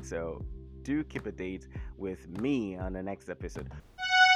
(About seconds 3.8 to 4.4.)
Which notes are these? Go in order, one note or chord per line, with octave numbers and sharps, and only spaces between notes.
F#5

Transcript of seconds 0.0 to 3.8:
So do keep a date with me on the next episode.